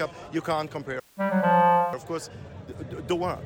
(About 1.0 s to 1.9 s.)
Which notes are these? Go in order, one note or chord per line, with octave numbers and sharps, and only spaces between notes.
G3
F#3
F3